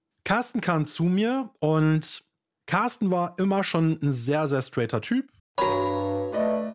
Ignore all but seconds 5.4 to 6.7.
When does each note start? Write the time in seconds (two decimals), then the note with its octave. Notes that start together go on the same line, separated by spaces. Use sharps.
5.58 G2 F#4 C#5 A#5 B5
6.32 A3 B4 D5 D#5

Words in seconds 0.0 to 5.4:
Carsten kam zu mir und Carsten war immer schon ein sehr, sehr straighter Typ.